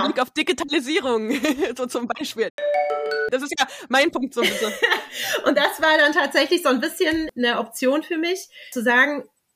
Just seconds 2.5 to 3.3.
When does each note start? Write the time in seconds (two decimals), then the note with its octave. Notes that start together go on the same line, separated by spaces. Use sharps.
2.58 D5
2.74 F#5
2.90 A4
3.06 A4
3.11 F#6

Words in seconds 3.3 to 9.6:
Das ist ja mein Punkt so. Und das war dann tatsächlich so ein bisschen eine Option für mich, zu sagen,